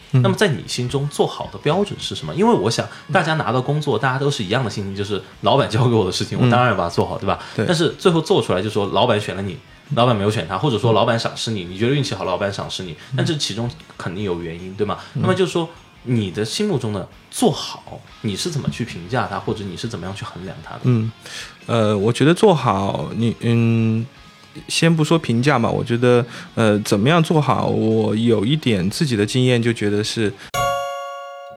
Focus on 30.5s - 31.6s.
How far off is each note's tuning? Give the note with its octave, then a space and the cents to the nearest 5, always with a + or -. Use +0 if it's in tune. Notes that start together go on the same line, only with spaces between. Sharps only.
C#5 +15 F5 +20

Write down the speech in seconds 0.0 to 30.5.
那么，在你心中做好的标准是什么？因为我想，大家拿到工作，大家都是一样的心情，就是老板交给我的事情，我当然要把它做好，对吧？对。但是最后做出来，就说老板选了你，老板没有选他，或者说老板赏识你，你觉得运气好，老板赏识你，但这其中肯定有原因，对吗？那么就是说。你的心目中的做好，你是怎么去评价它，或者你是怎么样去衡量它的？嗯，呃，我觉得做好，你嗯，先不说评价吧，我觉得呃，怎么样做好，我有一点自己的经验，就觉得是，